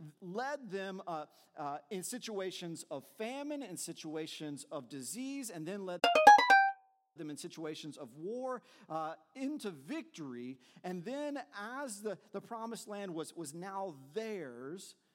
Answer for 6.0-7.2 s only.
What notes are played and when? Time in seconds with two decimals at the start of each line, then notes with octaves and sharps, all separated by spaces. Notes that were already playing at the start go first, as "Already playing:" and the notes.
6.04 F5
6.15 D#5
6.27 G#5
6.38 B5
6.50 G5